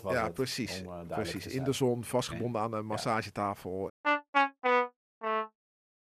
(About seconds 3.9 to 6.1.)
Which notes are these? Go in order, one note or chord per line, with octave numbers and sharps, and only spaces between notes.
D4
C#4
B3
A3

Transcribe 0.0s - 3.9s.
Was ja het, precies. om, eh, precies. In de zon, vastgebonden aan een massagetafel.